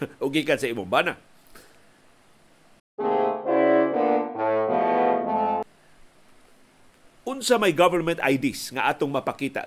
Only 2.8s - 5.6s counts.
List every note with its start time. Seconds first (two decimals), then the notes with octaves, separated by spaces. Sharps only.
2.99 C3 D#3 A3 A#3 C4 G#4
3.46 C#3 E4 F#4 C5 D5
3.92 A#2 D3 B3
4.35 A2
4.68 E2 B2 F3 A3 B3
5.23 F2 G#3 A3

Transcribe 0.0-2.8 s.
o gikan sa imong bana.